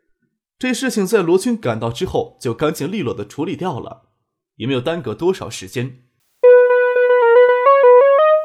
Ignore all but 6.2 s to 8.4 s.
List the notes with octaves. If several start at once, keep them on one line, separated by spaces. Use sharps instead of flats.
B4
B4
B4
B4
A#4
B4
B4
C#5
B4
C#5
D#5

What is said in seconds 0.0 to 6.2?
这事情在罗军赶到之后，就干净利落的处理掉了。也没有耽搁多少时间，